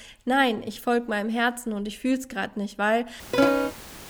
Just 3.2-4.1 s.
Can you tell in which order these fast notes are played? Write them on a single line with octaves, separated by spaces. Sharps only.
B4 C#4 E4 D#4